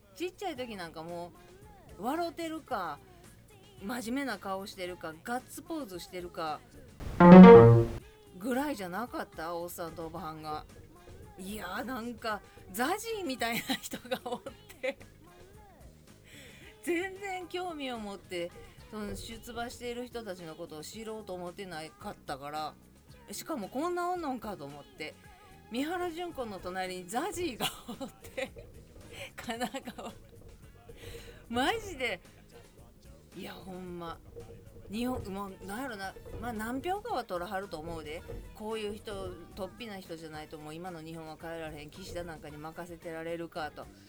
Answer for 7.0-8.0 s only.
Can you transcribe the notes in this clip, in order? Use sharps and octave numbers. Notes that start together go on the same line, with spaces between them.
F3
F#3
A#3
A#2